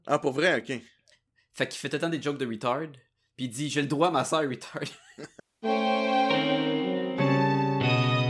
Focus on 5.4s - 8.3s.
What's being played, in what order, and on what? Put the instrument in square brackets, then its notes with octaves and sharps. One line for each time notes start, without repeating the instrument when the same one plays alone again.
[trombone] A3 [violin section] C#4 C5 G5
[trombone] D#3 [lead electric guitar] C4 A#4
[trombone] F#3
[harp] C#3 C#4 [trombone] G3 [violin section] A5
[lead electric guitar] B2 F#4 [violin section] B3 D#5 D#6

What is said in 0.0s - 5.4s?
Ah, pour vrai, ok. Fait qu'il fait tout le temps des jokes de retard. Puis il dit j'ai le droit à ma sœur retard.